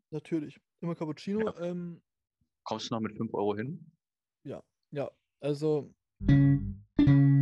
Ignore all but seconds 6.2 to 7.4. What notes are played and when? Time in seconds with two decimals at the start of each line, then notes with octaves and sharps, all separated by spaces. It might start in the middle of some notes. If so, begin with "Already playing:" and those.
Already playing: G#1 G2
6.29 C#3 C#4
6.99 D4
7.07 C#3 C#4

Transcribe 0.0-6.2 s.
Natürlich. Immer Cappuccino. Ja. Ähm, Kommst du noch mit 5 Euro hin? ja, ja. Also